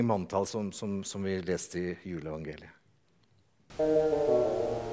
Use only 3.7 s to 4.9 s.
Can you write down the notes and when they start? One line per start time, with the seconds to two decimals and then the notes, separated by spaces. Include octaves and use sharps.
3.79 D#3
3.95 D#3
4.12 D3
4.27 B2
4.43 A2
4.60 A#2